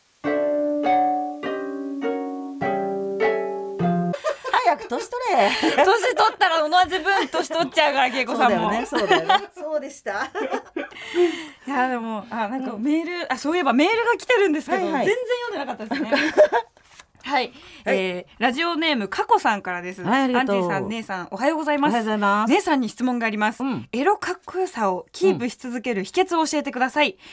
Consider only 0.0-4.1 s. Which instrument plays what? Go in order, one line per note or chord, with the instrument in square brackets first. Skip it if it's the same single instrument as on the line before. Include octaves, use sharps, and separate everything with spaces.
[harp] D4 [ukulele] F#4 A4 C5 E5
[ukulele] G#4 C#5 F#5
[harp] C#4 [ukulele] G4 C5 D#5
[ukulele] D#4 F#4 A#4 C#5
[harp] G3 [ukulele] G#4 C#5 E5 G5
[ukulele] A4 C#5 E5 G#5
[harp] F3 [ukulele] G#4 C5 F5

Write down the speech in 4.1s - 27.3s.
早く年取れ。年取ったら同じ分年取っちゃうから恵子さんも。そうだよね。そうだよね。そうでした。いやでもあなんかメール、あそういえばメールが来てるんですけど、はいはい。全然読んでなかったですね。はい、えーラジオネームカコさんからです。はいアンティさん、姉さん、おはようございます。姉さんに質問があります。うんエロかっこよさをキープし続ける秘訣を教えてください。